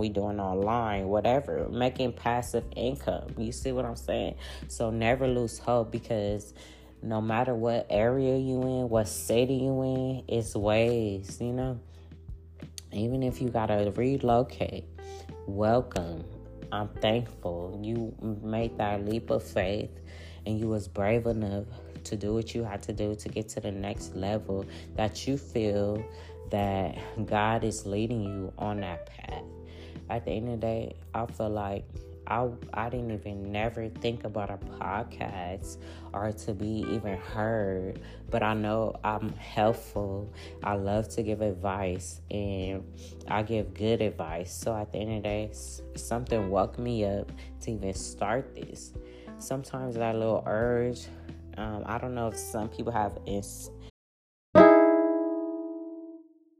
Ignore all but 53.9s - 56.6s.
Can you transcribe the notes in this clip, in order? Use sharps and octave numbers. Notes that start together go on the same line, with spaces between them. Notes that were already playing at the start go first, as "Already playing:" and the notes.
D#4 E4 G#4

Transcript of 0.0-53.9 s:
we doing online, whatever, making passive income. You see what I'm saying? So never lose hope because no matter what area you in, what city you in, it's ways, you know. Even if you gotta relocate, welcome I'm thankful you made that leap of faith and you was brave enough to do what you had to do to get to the next level that you feel that God is leading you on that path. At the end of the day, I feel like I I didn't even never think about a podcast or to be even heard, but I know I'm helpful. I love to give advice and I give good advice. So at the end of the day, something woke me up to even start this. Sometimes that little urge, um, I don't know if some people have ins-